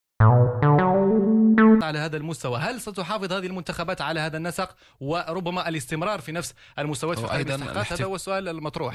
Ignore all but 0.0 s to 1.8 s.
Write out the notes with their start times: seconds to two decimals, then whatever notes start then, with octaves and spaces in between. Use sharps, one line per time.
0.20 A2
0.30 B2
0.62 D3
0.78 F#3
0.94 G3
1.10 A3
1.19 G3
1.27 A3
1.58 A3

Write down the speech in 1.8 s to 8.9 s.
على هذا المستوى. هل ستحافظ هذه المنتخبات على هذا النسق؟ وربما الاستمرار في نفس المستويات في أيضا هذا هو السؤال المطروح.